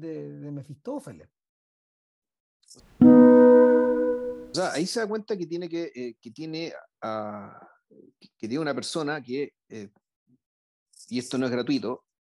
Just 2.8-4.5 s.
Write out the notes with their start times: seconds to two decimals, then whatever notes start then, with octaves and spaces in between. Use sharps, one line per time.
3.01 B3 D#4 B4